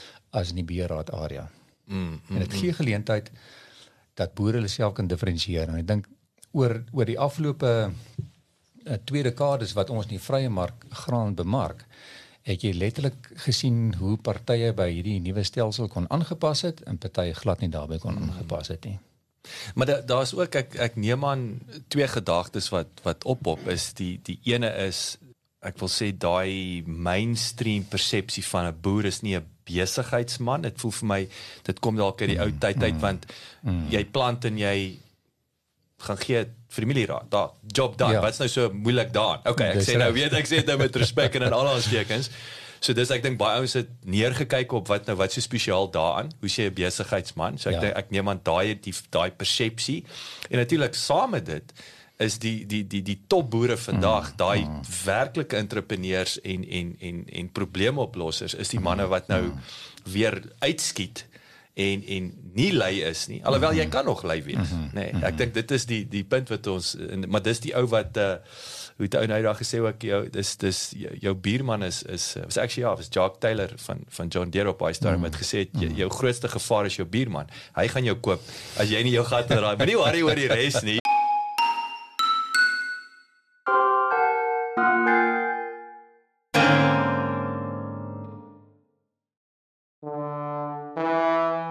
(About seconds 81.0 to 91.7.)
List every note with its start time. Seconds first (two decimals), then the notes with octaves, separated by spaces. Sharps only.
81.05 G#5
81.58 A#5
82.19 E6
82.55 F#6
83.66 G4 C5 G5 C6 D6 F6
84.11 A#4 F#5 A5 G6
84.77 A#3 F4 F#5 D#6 F6 F#6
85.06 A#4 G5 G#5 G6 A6 C7
86.54 G#2 D3 A#3 C4 C#4
90.03 D3
90.97 E3